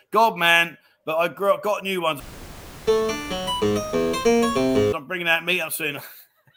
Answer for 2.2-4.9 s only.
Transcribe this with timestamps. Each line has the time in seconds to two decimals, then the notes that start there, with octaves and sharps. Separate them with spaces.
2.88 A3
3.09 D4
3.31 F#3
3.47 B5
3.62 G#2
3.76 D#5
3.93 E2
4.14 C5
4.25 A#3
4.43 C#5
4.56 C3
4.75 G#2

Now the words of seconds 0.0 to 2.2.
God, man, but I got new ones.